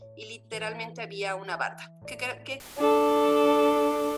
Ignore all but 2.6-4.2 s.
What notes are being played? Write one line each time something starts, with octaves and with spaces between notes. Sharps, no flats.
D4 A4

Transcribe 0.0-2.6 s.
y literalmente había una barda. ¿Qué, ¿Qué,